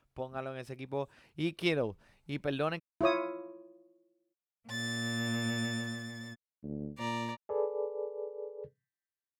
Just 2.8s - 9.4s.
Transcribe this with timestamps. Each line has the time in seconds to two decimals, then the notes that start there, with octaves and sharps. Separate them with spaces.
3.01 E4 F4 C#5 D#6
4.66 A#2 A6
6.63 D2
6.98 A#2 D5 A#5
7.49 G#4 A4 B4 D5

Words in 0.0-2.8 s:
póngalo en ese equipo. Y Kittle, y perdonen